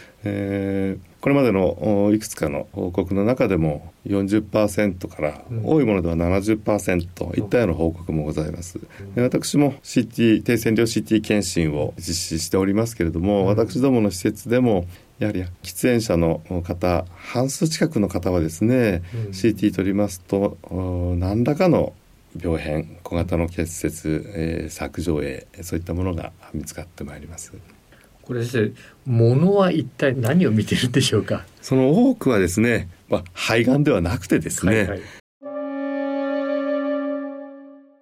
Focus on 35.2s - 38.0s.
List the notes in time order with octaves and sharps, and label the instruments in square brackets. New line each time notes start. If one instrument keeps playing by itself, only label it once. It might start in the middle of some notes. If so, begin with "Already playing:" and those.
[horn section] C#4 D5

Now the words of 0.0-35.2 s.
えーこれまでのいくつかの報告の中でも40%から、多いものでは70%いったような報告もございます。私も CT 低線量 CT 検診を実施しておりますけれども、私どもの施設でも やはり喫煙者の方半数近くの方はですね、うん、CT 取りますと 何らかの病変小型の結節、えー、削除影そういったものが見つかってまいります。これ先生物は一体何を見てるんでしょうか？その多くはですね、まあ、肺がんではなくてですね、はいはい。